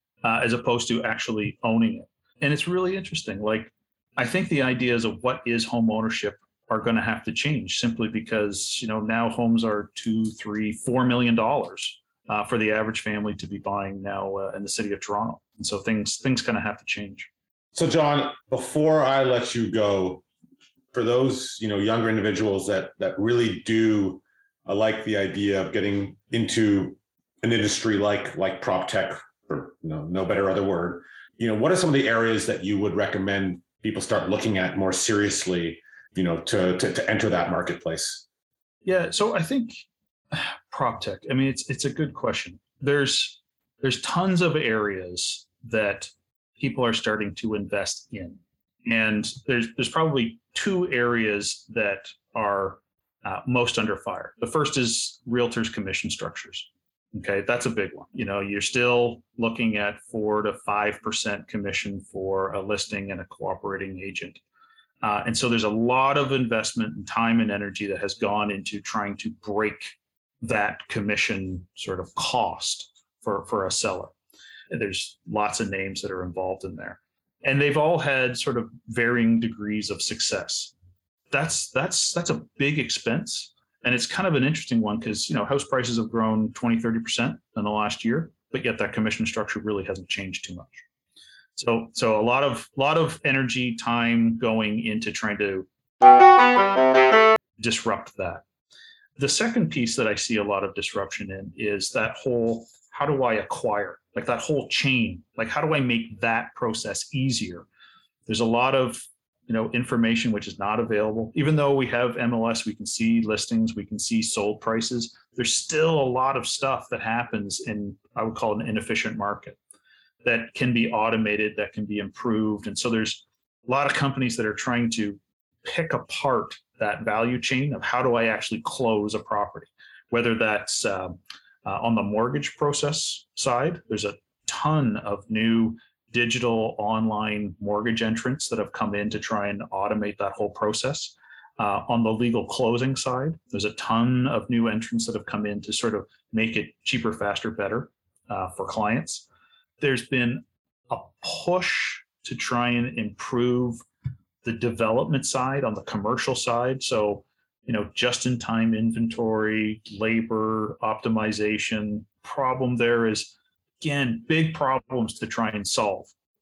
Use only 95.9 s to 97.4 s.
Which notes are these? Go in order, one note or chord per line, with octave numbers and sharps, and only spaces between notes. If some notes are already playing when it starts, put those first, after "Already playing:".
B2 G5
F#4 G5
B3 B5
G3 B5
C3
C3
A3